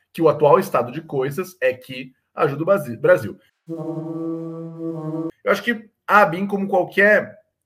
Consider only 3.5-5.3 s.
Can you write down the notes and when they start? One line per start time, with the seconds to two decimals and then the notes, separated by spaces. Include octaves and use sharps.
3.67 E3
3.76 D#3
3.85 E3
3.93 D#3
4.03 E3
4.74 E3
4.93 D#3
5.11 E3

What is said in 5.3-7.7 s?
Eu acho que a BIM, como qualquer